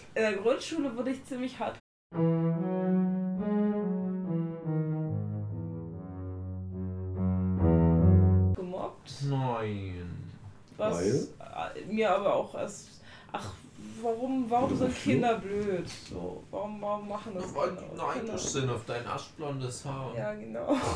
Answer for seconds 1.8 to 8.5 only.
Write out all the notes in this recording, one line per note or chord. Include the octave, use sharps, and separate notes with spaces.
E3
F#3
G#3
F#3
E3
D#3
G#2
E2
F#2
F#2
F#2
E2
F#2